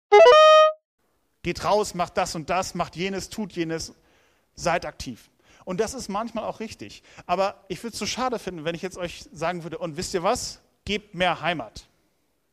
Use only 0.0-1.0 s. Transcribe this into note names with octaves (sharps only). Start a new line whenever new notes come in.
G#4
E5
B4
D#5